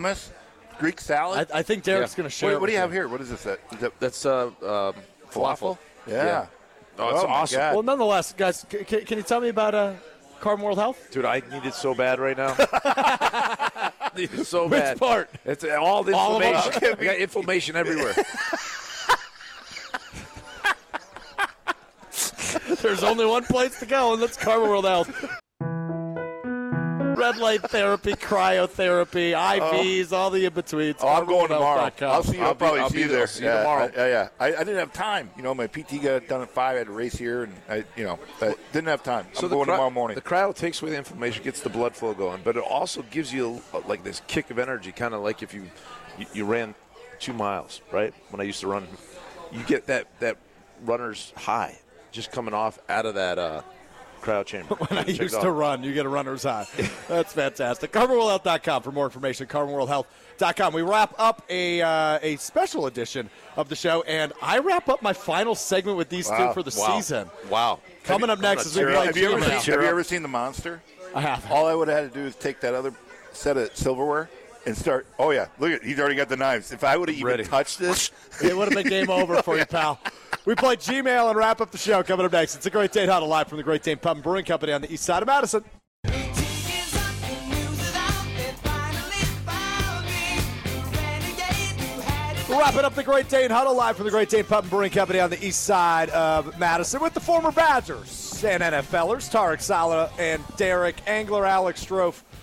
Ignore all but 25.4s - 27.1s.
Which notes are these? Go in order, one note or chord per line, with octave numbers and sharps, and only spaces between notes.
E3
E4
B4
B3
E3
C#4